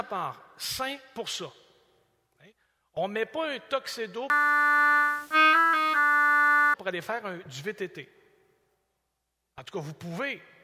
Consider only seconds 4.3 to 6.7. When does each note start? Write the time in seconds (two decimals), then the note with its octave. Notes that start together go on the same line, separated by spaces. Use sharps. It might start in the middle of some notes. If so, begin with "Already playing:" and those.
Already playing: D4
5.33 D#4
5.54 E4
5.73 D#4
5.95 D4